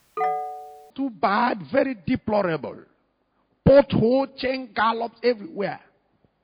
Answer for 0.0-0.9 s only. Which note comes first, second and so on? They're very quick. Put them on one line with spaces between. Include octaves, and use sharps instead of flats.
A4 F#5 D5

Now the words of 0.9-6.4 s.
too bad, very deplorable. Pothole, chain gallops everywhere.